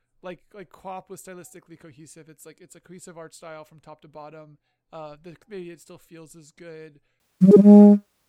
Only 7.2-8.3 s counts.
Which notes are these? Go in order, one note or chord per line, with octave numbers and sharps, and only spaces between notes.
F#3
G3
G#4
G3
G#3